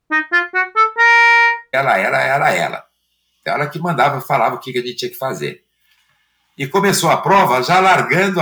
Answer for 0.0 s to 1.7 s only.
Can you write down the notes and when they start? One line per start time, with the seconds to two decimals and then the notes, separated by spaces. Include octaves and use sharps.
0.11 D#4
0.33 F4
0.54 F#4
0.76 A4
0.98 A#4